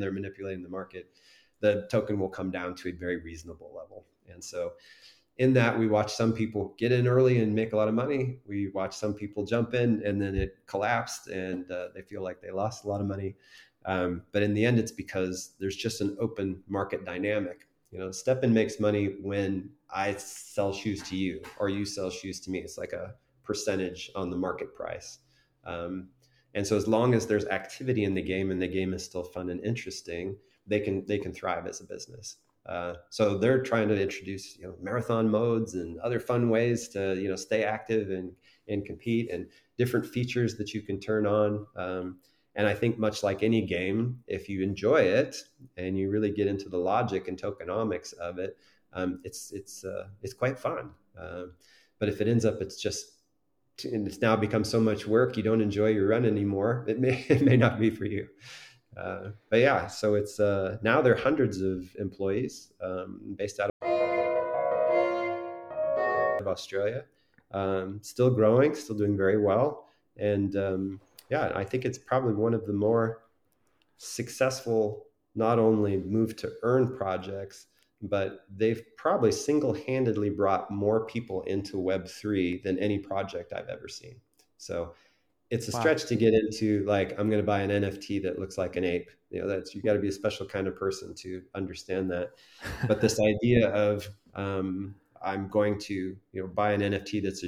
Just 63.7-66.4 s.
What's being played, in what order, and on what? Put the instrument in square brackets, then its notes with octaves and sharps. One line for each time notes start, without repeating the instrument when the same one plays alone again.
[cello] F4 [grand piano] B4 D#5
[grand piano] B4 D#5
B4 D#5
B4 D#5
C#5 F5
B4 D#5
[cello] F4 [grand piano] A#4 C#5
[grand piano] D#5
C#5
[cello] F#4 [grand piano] G#4 B4
[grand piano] D#5
A#4 C#5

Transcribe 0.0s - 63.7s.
there manipulating the market, the token will come down to a very reasonable level. And so, in that, we watch some people get in early and make a lot of money. We watch some people jump in and then it collapsed and uh, they feel like they lost a lot of money. Um, but in the end, it's because there's just an open market dynamic. You know, STEPN makes money when I sell shoes to you or you sell shoes to me. It's like a percentage on the market price. Um, and so as long as there's activity in the game and the game is still fun and interesting, they can they can thrive as a business. Uh, so they're trying to introduce you know marathon modes and other fun ways to you know stay active and and compete and different features that you can turn on. Um, and I think, much like any game, if you enjoy it and you really get into the logic and tokenomics of it, um, it's it's uh, it's quite fun. Uh, but if it ends up, it's just and it's now become so much work, you don't enjoy your run anymore. It may it may not be for you. Uh, but yeah, so it's uh, now there are hundreds of employees um, based out